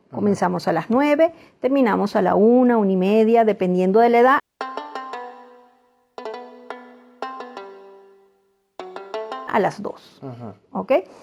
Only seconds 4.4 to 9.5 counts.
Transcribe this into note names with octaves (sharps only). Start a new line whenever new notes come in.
C4
D4
C4
B3
B3
A3
B3
B3
C4
B3
G3
F#3
G3
A3
C4